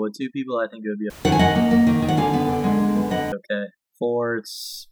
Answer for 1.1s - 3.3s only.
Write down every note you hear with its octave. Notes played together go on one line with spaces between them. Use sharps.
D#3 F#5
G#5
D#3 D#5 F#5
A#3
A#3
D#3
D#3
F#5
D3 F5 G#5
B3
D3
G#3
D3
B3
D3 D#5 F#5